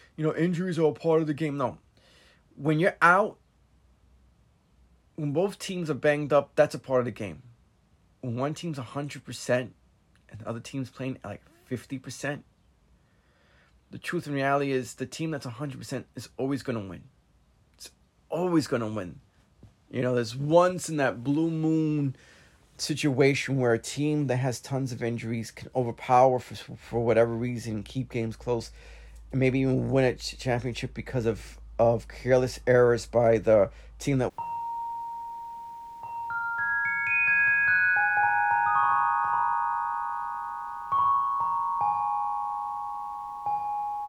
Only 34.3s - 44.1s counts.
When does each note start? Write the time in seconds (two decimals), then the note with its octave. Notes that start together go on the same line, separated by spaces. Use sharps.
34.38 A#5
36.03 A#5
36.30 F6
36.58 G#6
36.85 C#7
37.07 D#7
37.27 G#6
37.47 G#6
37.68 F#6
37.96 G#5
38.17 G#5
38.23 A#5
38.51 A#5
38.66 D#6
38.75 C#6
38.83 B5
38.92 A#5
39.24 A#5
39.34 B5
40.92 C#6
40.98 B5
41.40 A#5
41.81 G#5
43.46 G#5